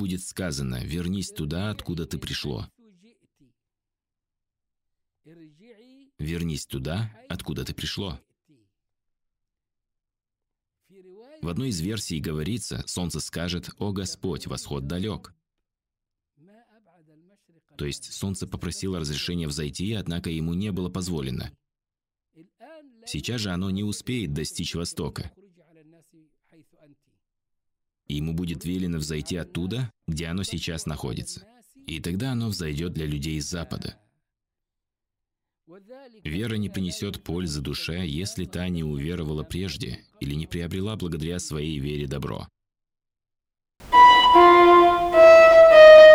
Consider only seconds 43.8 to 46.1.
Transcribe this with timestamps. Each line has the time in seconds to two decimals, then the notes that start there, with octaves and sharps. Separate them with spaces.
43.95 B5
44.35 F4
45.15 E5
45.73 D#5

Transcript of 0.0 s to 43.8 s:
будет сказано, вернись туда, откуда ты пришло. Вернись туда, откуда ты пришло. В одной из версий говорится, солнце скажет, «О Господь, восход далек». То есть солнце попросило разрешения взойти, однако ему не было позволено. Сейчас же оно не успеет достичь востока. Ему будет велено взойти оттуда, где оно сейчас находится. И тогда оно взойдет для людей с запада. Вера не принесет пользы душе, если та не уверовала прежде или не приобрела благодаря своей вере добро.